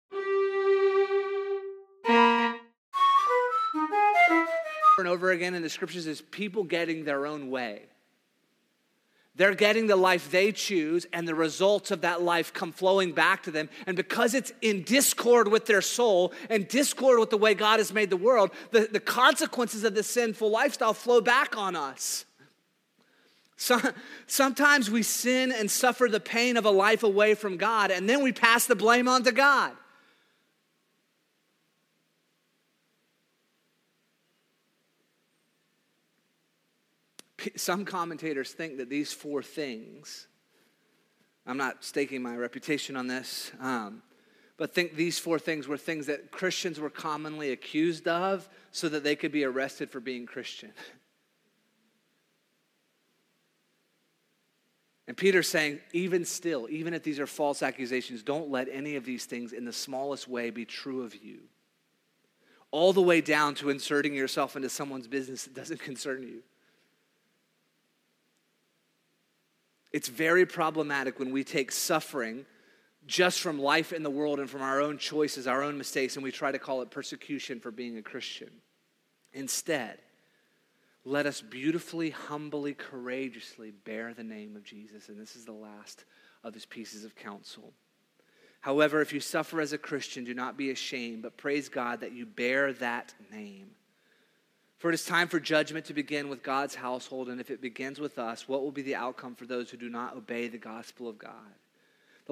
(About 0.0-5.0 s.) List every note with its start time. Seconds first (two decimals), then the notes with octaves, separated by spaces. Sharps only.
0.13 G4
2.06 A#3 B5
2.94 C#6
3.16 D6
3.28 B4
3.49 E6
3.73 D#4
3.90 G#4
4.13 F5
4.28 E4
4.45 E5
4.63 D#5
4.81 D#6